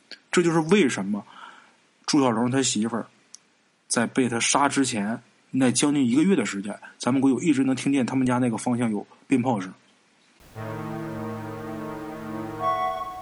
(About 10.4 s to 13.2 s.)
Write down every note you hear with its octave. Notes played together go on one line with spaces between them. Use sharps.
A2 D#3
E5 F#5 C#6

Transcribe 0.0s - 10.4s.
这就是为什么朱小龙他媳妇儿在被他杀之前那将近一个月的时间，咱们鬼友一直能听见他们家那个方向有鞭炮声。